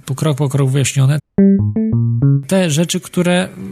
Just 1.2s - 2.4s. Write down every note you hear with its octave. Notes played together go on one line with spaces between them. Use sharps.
G3
G#2
A3
A#2
C#3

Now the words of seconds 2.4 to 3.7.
Te rzeczy, które